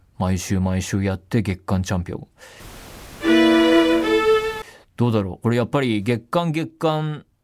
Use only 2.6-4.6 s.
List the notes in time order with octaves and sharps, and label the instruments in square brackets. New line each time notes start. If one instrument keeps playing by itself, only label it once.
[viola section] A#3 B4 D5 [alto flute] E4
[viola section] A4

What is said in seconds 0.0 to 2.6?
毎週毎週やって月間チャンピオン。